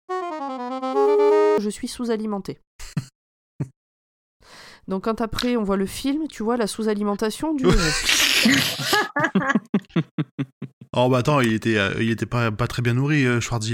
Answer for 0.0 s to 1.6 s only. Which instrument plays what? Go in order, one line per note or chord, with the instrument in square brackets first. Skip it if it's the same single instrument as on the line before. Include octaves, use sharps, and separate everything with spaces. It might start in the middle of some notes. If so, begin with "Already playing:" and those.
[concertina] F#4
F4
D#4
C#4
C4
B3
C4
C4
[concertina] C#4 [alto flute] G#4
[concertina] D4
D4
D#4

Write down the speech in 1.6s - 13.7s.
je suis sous-alimenté. Donc, quand après on voit le film, tu vois la sous-alimentation du. Oh bah attends, il était, euh, il était pas, pas très bien nourri, euh, Schwarzy